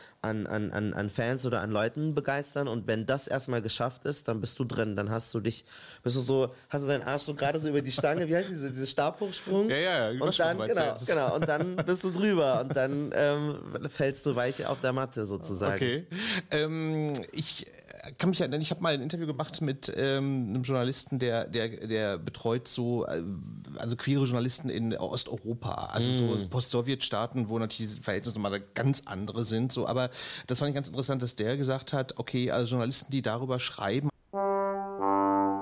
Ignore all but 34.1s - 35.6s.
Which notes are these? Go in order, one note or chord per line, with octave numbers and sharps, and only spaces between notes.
G3
G2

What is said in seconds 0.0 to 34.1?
an, an, an, an Fans oder an Leuten begeistern und wenn das erstmal geschafft ist, dann bist du drin, dann hast du dich, bist du so, hast du deinen Arsch so gerade so über die Stange, wie heißt diese, diese Stabhochsprung? Ja, ja, ja. Und dann, genau, genau, und dann bist du drüber und dann ähm, fällst du weich auf der Matte sozusagen. Okay. Ähm, ich kann mich erinnern, ich habe mal ein Interview gemacht mit ähm, einem Journalisten, der, der, der betreut so, äh, also queere Journalisten in Osteuropa, also mm. so Post-Sowjet-Staaten, wo natürlich die Verhältnisse nochmal ganz andere sind, so, aber das fand ich ganz interessant, dass der gesagt hat, okay, also Journalisten, die darüber schreiben,